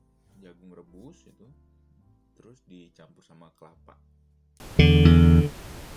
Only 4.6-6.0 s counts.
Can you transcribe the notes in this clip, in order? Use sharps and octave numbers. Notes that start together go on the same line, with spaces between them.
E2 D3
E2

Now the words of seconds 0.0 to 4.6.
jagung rebus itu terus dicampur sama kelapa